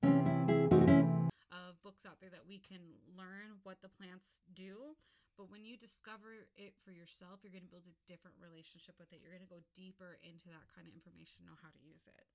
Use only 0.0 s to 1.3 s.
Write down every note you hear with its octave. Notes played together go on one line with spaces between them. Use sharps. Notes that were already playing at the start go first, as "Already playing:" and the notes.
C3 E3 A3 C4 C#4
C#4 E4
E4 G#4
C3 E3 A3 C4 D#4 F#4
F#4
C#4 E4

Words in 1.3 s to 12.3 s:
of books out there that we can learn what the plants do but when you discover it for yourself you're going to build a different relationship with it. You're going to go deeper into that kind of information know how to use it.